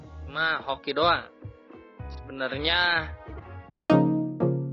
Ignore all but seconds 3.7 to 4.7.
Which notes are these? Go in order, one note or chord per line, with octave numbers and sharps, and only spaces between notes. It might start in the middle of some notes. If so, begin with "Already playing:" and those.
C#3 F3 A#3 D#4
C#3 F3 A#3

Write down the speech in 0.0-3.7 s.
cuma hoki doang. Sebenarnya